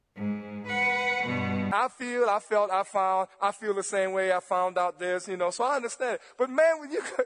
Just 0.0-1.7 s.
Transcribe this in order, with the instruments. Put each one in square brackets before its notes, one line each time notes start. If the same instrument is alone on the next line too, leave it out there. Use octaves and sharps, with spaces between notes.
[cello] G#2
B4 F#5
G2 B2